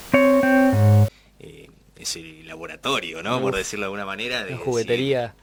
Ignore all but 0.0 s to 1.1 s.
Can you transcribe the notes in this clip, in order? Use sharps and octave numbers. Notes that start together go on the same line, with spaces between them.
C4 C#5
C4
G#2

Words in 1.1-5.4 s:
eh, ese laboratorio, ¿no? Por decirlo de alguna manera. De, juguetería.